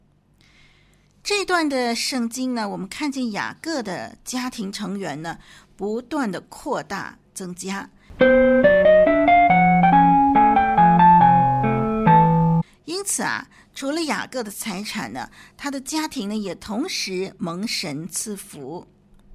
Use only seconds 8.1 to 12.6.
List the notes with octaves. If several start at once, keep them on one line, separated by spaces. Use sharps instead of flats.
B3 C5
F#3 D5
D#5
D4 E5
F5
F3 F#5
G5
C#4 G#5
A3 G#5
G5
F3 G#5
A5
C3 G#5
A3
E3 A5